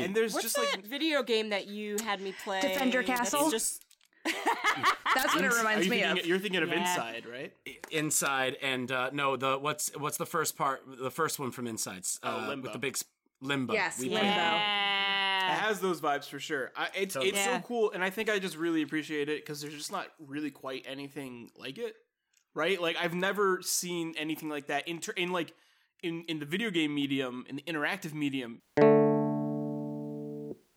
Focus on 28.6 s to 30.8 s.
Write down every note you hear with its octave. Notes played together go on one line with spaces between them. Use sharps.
D3 A3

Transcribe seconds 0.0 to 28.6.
And there's What's just that like video game that you had me play? Defender that's Castle? Just That's what it reminds you me thinking, of. you're thinking of Yeah. Inside, right? inside and uh no the what's what's the first part the first one from insides uh Oh, Limbo. with the big sp- limbo Yes, We Limbo. Played- It has those vibes for sure. I, it's it's Yeah. so cool, and I think I just really appreciate it because there's just not really quite anything like it, right? Like I've never seen anything like that in ter- in like in in the video game medium, in the interactive medium.